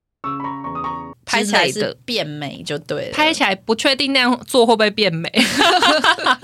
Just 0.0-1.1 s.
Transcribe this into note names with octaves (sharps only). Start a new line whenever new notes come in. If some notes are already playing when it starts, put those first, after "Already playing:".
C#3 C#6 E6
B5
A#5 C#6
E2 A#5 C#6
D#6
A#5 C#6